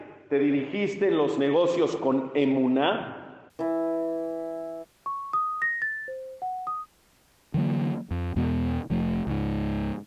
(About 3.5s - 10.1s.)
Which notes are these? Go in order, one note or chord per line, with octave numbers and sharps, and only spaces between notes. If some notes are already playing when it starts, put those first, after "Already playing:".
E3 E4
C#6
D#6
A#6
A6
C5
F#5
D#6
D3 E3 F#3 A#3
F2
E2 B2 G#3 B3
F1 F3 A3
C#2 G#2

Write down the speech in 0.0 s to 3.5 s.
te dirigiste en los negocios con emuná?